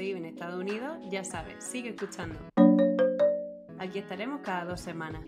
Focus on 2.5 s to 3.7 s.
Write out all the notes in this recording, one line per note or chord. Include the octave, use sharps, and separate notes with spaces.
F#3 A#3 D4 C#5
C#5
C5
D5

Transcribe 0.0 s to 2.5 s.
vive en Estados Unidos, ya sabes, sigue escuchando.